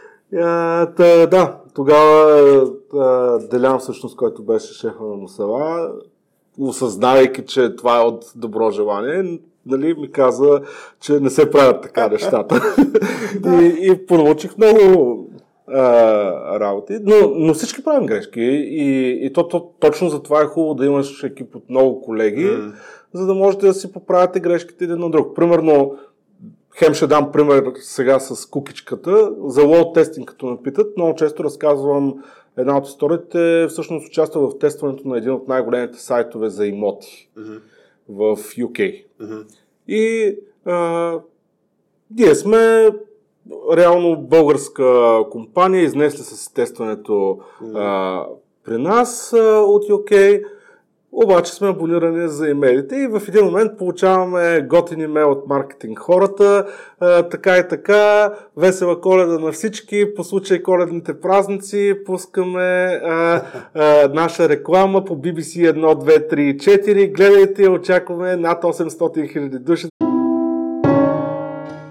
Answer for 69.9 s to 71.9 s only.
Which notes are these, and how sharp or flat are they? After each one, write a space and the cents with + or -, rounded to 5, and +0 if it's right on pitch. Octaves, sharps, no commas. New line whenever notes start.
C4 -20 E4 +0
D#3 -35 C#4 +0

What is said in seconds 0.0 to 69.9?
А, та, да, тогава Делян всъщност, който беше шефа на Мусала, осъзнавайки, че това е от добро желание, нали, ми каза, че не се правят така нещата. и, и получих много а, работи. Но, но всички правим грешки и, и то, то, точно за това е хубаво да имаш екип от много колеги, mm. за да можете да си поправяте грешките един на друг. Примерно, Хем ще дам пример сега с кукичката. За лоу тестинг, като ме питат, много често разказвам една от историите. Всъщност участва в тестването на един от най-големите сайтове за имоти mm-hmm. в UK. Mm-hmm. И а, ние сме реално българска компания, изнесли с тестването а, при нас а, от UK. Обаче сме абонирани за имейлите и в един момент получаваме готин имейл от маркетинг хората, а, така и така, весела коледа на всички, по случай коледните празници пускаме а, а, наша реклама по BBC 1, 2, 3 4, гледайте, очакваме над 800 хиляди души